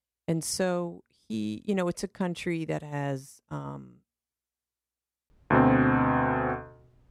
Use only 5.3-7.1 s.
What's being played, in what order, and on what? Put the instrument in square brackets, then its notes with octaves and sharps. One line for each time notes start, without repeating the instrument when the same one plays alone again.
[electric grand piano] D2 B2 C4